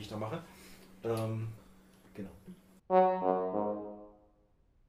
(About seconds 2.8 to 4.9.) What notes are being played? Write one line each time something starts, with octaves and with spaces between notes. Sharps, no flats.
F#3
F#2
G#2